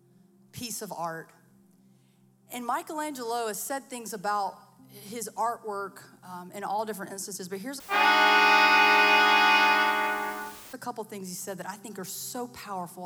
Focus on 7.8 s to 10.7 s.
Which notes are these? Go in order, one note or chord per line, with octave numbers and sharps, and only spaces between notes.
G#3 D4 D#4 F#4 G#4